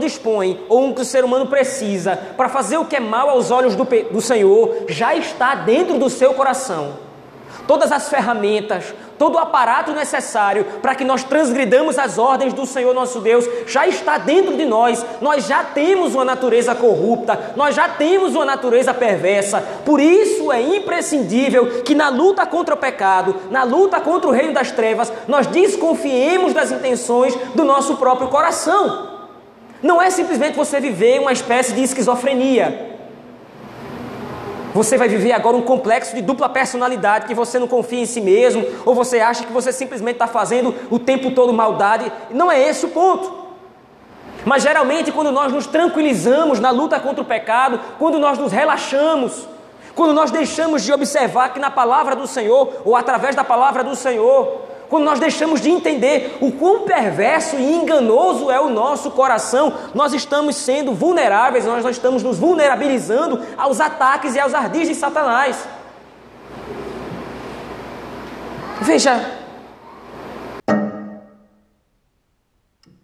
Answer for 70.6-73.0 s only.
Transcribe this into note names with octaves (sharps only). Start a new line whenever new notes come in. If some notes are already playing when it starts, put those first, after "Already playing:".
G#2 D3 D#5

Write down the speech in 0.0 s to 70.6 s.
dispõe ou um que o ser humano precisa para fazer o que é mal aos olhos do, do Senhor já está dentro do seu coração. Todas as ferramentas, todo o aparato necessário para que nós transgridamos as ordens do Senhor nosso Deus já está dentro de nós. Nós já temos uma natureza corrupta, nós já temos uma natureza perversa. Por isso é imprescindível que na luta contra o pecado, na luta contra o reino das trevas, nós desconfiemos das intenções do nosso próprio coração. Não é simplesmente você viver uma espécie de esquizofrenia. Você vai viver agora um complexo de dupla personalidade, que você não confia em si mesmo, ou você acha que você simplesmente está fazendo o tempo todo maldade. Não é esse o ponto. Mas geralmente, quando nós nos tranquilizamos na luta contra o pecado, quando nós nos relaxamos, quando nós deixamos de observar que na palavra do Senhor, ou através da palavra do Senhor, quando nós deixamos de entender o quão perverso e enganoso é o nosso coração, nós estamos sendo vulneráveis, nós estamos nos vulnerabilizando aos ataques e aos ardis de Satanás. Veja,